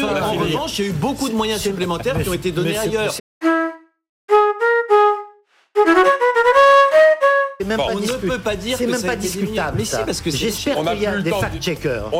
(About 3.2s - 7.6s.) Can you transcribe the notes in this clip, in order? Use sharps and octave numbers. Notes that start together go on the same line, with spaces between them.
E4
G#4
A#4
G#4
G#4
E4
F#4
C#5
B4
A#4
B4
C#5
D#5
C#5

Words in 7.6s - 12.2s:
Même on ne peut pas dire c'est même pas discutable. Mais si, parce que j'espère qu'il y a des fact-checkers.